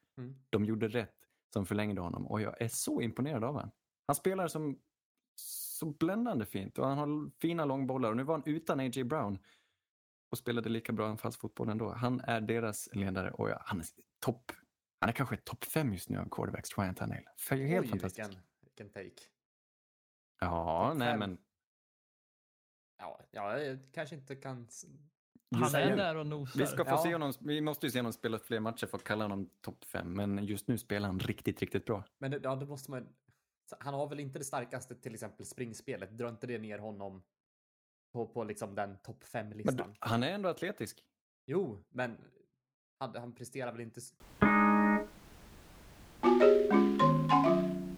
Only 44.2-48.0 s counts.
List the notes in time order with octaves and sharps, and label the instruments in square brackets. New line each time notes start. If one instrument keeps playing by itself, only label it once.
[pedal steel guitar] G#3 D4 D#4
[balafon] B3 F4 F#4 G#5
G4 G#4 C#5 D#5
G#3 C#4 F4
D#3 B3 C#5 C6
C#4 F#5 G#5 C6
F#3 F4 E5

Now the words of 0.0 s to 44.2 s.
Mm. De gjorde rätt som förlängde honom och jag är så imponerad av honom. Han spelar som så bländande fint och han har fina långbollar och nu var han utan A.J. Brown och spelade lika bra anfallsfotboll ändå. Han är deras ledare och ja, han är topp. Han är kanske topp fem just nu av quarterbacks, Ryan Tannehill. Helt Oj, fantastiskt. vilken, vilken take. Ja, nej fem. men Ja, ja, jag kanske inte kan... Han är där och nosar. vi, ska få Ja. se honom, vi måste ju se honom spela fler matcher för att kalla honom topp fem, men just nu spelar han riktigt, riktigt bra. Men det- ja, det måste man... Han har väl inte det starkaste till exempel springspelet. Drar inte det ner honom på, på liksom den topp Men fem-listan? du, han är ändå atletisk. Jo, men han, han presterar väl inte...